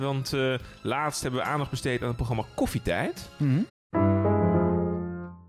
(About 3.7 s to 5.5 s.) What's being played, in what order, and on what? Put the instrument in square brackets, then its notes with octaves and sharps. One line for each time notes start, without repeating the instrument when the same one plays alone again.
[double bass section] G2 [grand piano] E4
[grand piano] G#3
[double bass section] F2
[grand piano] F3